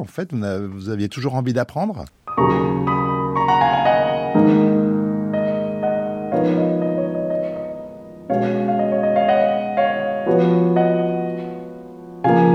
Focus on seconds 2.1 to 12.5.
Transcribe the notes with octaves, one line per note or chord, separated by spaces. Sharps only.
D#6
D#2 C#3 F#3 A#5 C#6
B5 D#6
A#5 C#6
F#5 A#5
F5 G#5
F5 G#5
D#5 F#5
G#2 D#3 A#3 D#4 A#4
D#5
D#5 F#5
F3 B3 D#4 A#4 C#5 F5
D#5
D#5
C#5
D#5
D#5
D#5
B2 G#3 C#4 F#4 C#5 F5
F5
D#5
C#5
D#5
C#5 F5
D#5 F#5
C#5 F5
F3 B3 F#4 C#5
D#5 F#5
C#3 F3 A#3 F5 G#5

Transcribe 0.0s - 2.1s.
En fait, vous, vous aviez toujours envie d'apprendre?